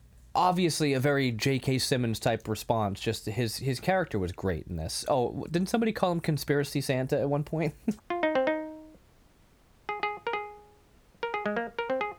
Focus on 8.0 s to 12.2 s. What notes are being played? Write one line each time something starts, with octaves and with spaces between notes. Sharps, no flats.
F4
D#4
C4
D#4
G#4
G#4
A#4
G#4
A#4
G#4
G#3
A#3
A#4
C4
G#4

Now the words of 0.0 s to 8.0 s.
obviously a very J.K. Simmons type response. Just his his character was great in this. Oh, didn't somebody call him conspiracy Santa at one point?